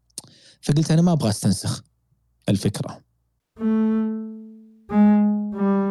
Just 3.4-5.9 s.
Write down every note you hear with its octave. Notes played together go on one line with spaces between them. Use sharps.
A3
G#3
G3